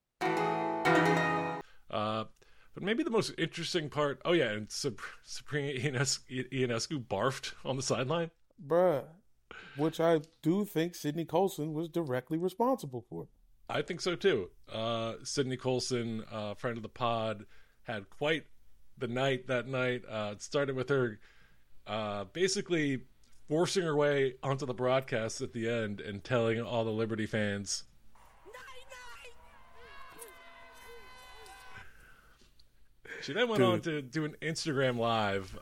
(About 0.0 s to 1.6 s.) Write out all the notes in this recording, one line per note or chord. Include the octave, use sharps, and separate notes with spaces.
A2 E3 F#4
G#4
F#2 C#3 E3 F#4
D#4
G#4
D#5